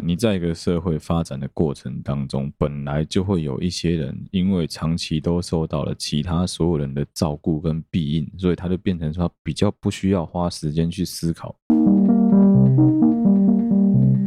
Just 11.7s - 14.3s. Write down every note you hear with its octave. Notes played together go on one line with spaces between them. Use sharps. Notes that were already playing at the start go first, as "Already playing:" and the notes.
Already playing: A#3 D#4
G3
A#3
G3
C3
D#4
A#3
G3
A#3
G3
C3